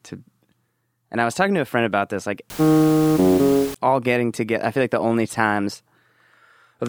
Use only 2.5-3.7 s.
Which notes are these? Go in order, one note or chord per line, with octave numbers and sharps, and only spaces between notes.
D#3
F#2
C#3